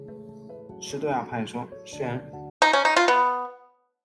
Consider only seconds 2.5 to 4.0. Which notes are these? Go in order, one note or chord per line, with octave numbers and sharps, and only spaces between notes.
D#4
C#4
D#4
F4
B3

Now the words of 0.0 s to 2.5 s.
斯多亚派说，虽然